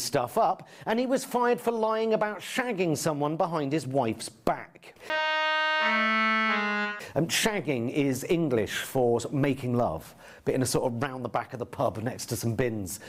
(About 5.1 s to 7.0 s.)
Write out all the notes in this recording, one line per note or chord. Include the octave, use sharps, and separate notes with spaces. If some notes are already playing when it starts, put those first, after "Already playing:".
Already playing: D#4
A3
G#3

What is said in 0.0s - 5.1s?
stuff up. And he was fired for lying about shagging someone behind his wife's back.